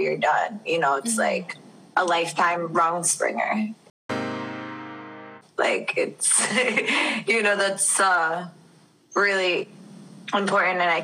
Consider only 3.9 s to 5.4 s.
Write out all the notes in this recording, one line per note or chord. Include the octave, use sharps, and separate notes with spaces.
G#2 C3 A#3 C4 D#4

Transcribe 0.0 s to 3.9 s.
you're done you know it's mm-hmm. like a lifetime Rumspringa